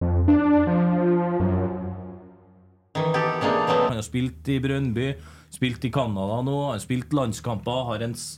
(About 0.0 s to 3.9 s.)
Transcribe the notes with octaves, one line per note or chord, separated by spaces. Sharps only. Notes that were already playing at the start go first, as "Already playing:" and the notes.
F2
D4
F3
F#2
D#3 E3
B3 G4 A4
C3 G#3 A#3 D4
E3 F#3 A3 B3 C4